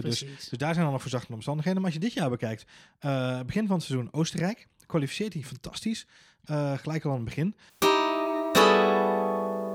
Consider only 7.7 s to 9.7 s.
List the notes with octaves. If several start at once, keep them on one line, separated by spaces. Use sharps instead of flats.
D#4 E4 G4
G3 B3 E4 F#4 G#4 A4